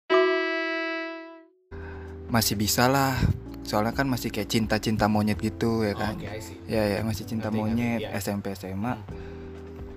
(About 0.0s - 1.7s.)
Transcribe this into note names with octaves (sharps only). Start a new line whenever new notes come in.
E4 F#4 E5 D6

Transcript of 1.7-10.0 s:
masih bisa lah soalnya kan masih kayak cinta-cinta monyet gitu ya kan Oh, Oke, I see. ya ya masih cinta ngerti, monyet. SMP SMA